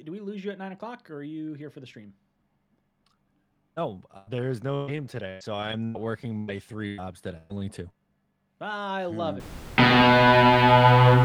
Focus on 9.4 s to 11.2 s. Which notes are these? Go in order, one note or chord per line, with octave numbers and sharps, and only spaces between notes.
B2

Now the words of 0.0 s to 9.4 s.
Do we lose you at nine o'clock, or are you here for the stream? no, uh, there is no game today, so I'm working my three jobs today, only two. I love Hmm.